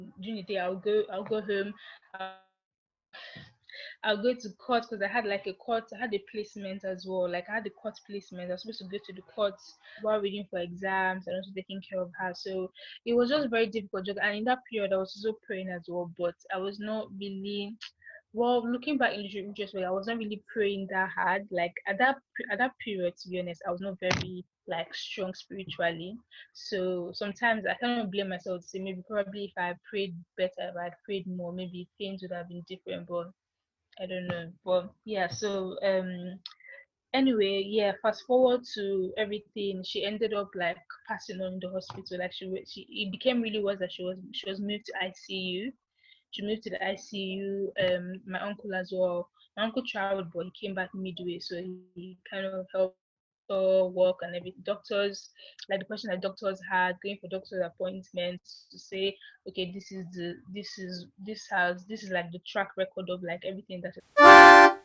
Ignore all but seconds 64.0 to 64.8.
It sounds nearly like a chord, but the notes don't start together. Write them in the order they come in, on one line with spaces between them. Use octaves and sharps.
D5 D4 F4 G4